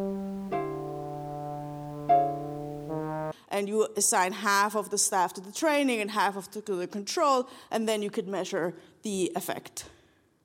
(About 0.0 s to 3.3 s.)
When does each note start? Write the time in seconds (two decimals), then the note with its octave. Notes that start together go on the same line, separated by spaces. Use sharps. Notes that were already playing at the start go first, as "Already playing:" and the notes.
Already playing: G3
0.51 D3 E4 G4 C5 F5
2.09 E4 G#4 C#5 F5
2.88 D#3